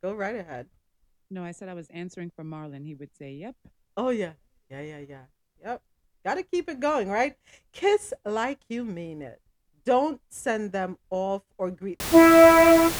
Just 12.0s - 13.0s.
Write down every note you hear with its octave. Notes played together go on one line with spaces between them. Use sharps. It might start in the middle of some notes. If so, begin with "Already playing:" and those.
E4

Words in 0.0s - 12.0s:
Go right ahead. No, I said I was answering for Marlon. He would say, "Yep." Oh yeah. Yeah, yeah, yeah. Yep. Gotta keep it going, right? Kiss like you mean it. Don't send them off or greet